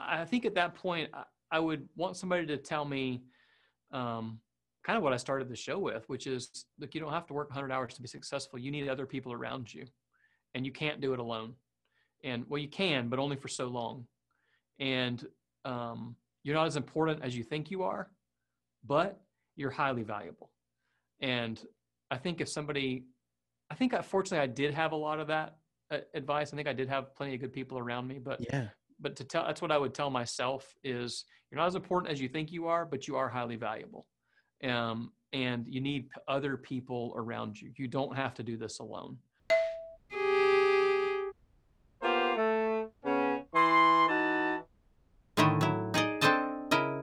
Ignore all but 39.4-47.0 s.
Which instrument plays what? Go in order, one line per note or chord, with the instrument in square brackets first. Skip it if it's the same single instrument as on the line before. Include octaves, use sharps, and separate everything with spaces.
[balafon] E5
[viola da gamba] G4 G#4
[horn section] A#3 B3 F4 G4 C5
A3
C#3 B3 C#4
E3 C6
E3 D#4 F#4 A5
[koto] A2 D3 D#3 A3 E4 D#5
F#3 E4
D#4 G#4 D5 D#5
C4 D4 A4 C5 D#5 A5
C#3 E4 A#4 D#5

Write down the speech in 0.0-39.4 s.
I think at that point, I, I would want somebody to tell me um, kind of what I started the show with, which is look, you don't have to work 100 hours to be successful. You need other people around you, and you can't do it alone. And well, you can, but only for so long. And um, you're not as important as you think you are, but you're highly valuable. And I think if somebody, I think fortunately I did have a lot of that uh, advice. I think I did have plenty of good people around me, but Yeah. But to tell that's what I would tell myself is you're not as important as you think you are, but you are highly valuable. Um, and you need other people around you. You don't have to do this alone.